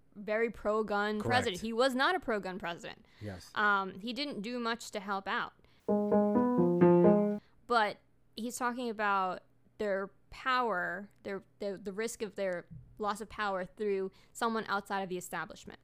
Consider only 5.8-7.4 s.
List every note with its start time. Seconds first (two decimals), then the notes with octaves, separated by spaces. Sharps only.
5.88 G#3
6.12 G#3
6.35 B3
6.58 F3
6.81 F3
7.04 G#3